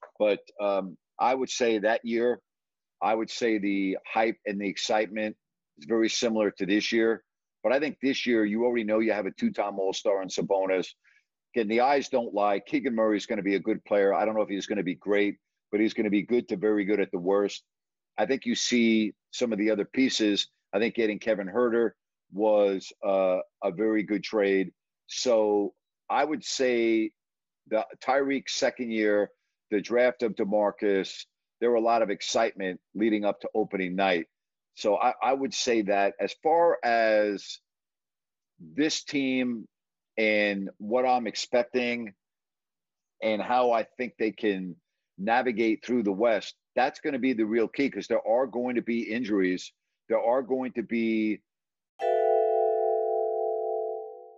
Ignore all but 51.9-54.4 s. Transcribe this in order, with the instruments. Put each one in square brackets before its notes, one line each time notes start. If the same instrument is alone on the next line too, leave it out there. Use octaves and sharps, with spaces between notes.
[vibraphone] F#4 A4 B4 E5 F5 G5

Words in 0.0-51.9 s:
But um, I would say that year, I would say the hype and the excitement is very similar to this year. But I think this year you already know you have a two-time All-Star in Sabonis. Again, the eyes don't lie. Keegan Murray is going to be a good player. I don't know if he's going to be great, but he's going to be good to very good at the worst. I think you see some of the other pieces. I think getting Kevin Huerter was uh, a very good trade. So I would say the Tyreke second year, the draft of DeMarcus, there were a lot of excitement leading up to opening night. So I, I would say that as far as this team and what I'm expecting, and how I think they can navigate through the West, that's going to be the real key because there are going to be injuries. There are going to be